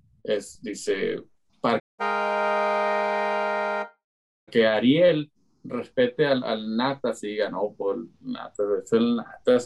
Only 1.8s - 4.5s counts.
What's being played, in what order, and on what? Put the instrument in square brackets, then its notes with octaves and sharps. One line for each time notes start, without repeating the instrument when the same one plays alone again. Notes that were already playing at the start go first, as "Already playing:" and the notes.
[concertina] G#3 A#4 D#5 F5 G5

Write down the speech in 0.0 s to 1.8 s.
es, dice, para